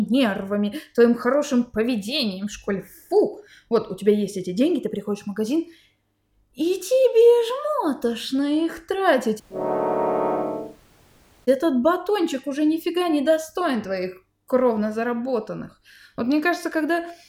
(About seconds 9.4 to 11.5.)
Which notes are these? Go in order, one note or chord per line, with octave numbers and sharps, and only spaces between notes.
G#2 D3 F#3 A3 A#3 D#4